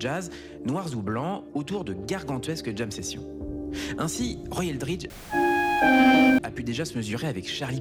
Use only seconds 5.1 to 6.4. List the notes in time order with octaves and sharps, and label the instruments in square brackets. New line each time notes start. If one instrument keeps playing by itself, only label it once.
[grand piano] D4 F4 [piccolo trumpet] G#5
[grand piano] C4 D#4 [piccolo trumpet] G5
[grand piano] B3 D4
C4 D#4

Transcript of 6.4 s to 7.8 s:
a pu déjà se mesurer avec Charlie